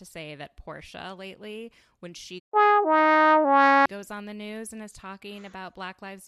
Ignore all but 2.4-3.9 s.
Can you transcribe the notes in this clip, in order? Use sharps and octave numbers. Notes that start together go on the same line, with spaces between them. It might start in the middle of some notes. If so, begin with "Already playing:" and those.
G#4
D#4
C#4